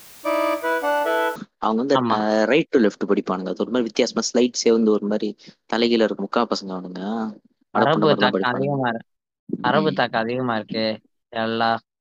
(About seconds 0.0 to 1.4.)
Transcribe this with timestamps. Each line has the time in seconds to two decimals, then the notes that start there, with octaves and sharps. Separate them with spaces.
0.25 D#4 E4 D5
0.63 E4 B4
0.83 D4 F#5
1.05 E4 A4 B4 E5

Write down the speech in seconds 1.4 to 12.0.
அவங்க வந்து ரைட் டு லெஃப்ட் படிப்பானுங்க. அது ஒரு மாதிரி வித்தியாசமா ஸ்லைட்ஸே வந்து ஒரு மாதிரி தலைகீழ இருக்கும் முக்கா பசங்க அவனுங்க. அரபு தாக்கம் அதிகமா இருக்கு அரபு தாக்கம் அதிகமா இருக்கு.